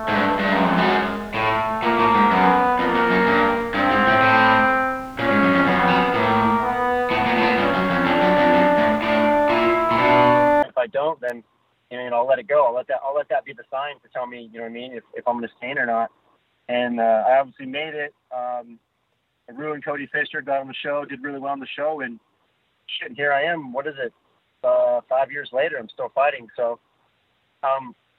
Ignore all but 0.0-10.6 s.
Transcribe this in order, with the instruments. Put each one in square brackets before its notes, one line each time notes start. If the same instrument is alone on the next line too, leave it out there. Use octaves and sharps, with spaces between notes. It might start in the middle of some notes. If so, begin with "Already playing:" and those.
Already playing: [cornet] A3
[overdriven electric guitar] G#2
G2
[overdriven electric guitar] G2 [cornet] G#3
[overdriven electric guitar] F#2
F2
F#2
[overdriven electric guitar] A2 [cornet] A3
[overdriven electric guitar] A#2 [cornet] A#3
[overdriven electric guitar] A2
G#2
[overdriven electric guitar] F#2 [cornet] B3
[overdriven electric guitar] F2 [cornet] A#3
[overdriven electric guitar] F2
F#2
G2
[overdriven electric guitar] G2 [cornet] C4
[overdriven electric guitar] G#2
A2
A2
[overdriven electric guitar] A#2 [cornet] C#4
[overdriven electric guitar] G#2
F#2
F2
[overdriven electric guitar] F#2 [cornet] B3
[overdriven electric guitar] F2
F#2
[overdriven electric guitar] A2 [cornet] A#3
[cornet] B3
[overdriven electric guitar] A2 [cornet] B3
[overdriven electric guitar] A#2
A2
A#2
[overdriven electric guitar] G2 [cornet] C#4
[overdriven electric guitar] F#2
F2
[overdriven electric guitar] F2 [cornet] D4
[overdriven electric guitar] F#2
F2
F#2
A2
[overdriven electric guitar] A2 [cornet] D4
[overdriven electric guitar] A#2 [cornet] E4
[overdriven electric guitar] A#2
[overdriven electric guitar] B2 [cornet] D4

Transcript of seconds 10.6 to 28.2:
and if I don't, then you know, I'll let it go. I'll let that I'll let that be the sign to tell me, you know what I mean, if if I'm to stay or not. And uh, I obviously made it. Um, Rue and Cody Fisher got on the show, did really well on the show, and shit, here I am. What is it? Uh, five years later, I'm still fighting. So, um,